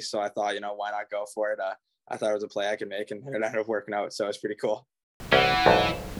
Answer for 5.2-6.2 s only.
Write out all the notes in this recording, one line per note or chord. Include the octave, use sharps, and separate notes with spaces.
C2 E3 C#4 F#5
B1 F2 G#2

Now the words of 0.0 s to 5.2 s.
So I thought, you know, why not go for it? Uh, I thought it was a play I could make and it ended up working out. So it's pretty cool.